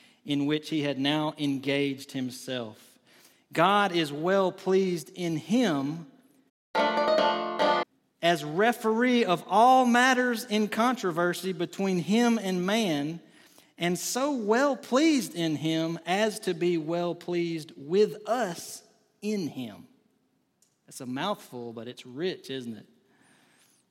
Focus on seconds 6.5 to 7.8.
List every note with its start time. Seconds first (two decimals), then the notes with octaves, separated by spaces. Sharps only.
6.75 F3 A3 D4 A#4
6.97 D5
7.08 D#5
7.18 F3 A3 D4
7.59 F3 G#3 B3 D4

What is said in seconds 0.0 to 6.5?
in which he had now engaged himself. God is well pleased in him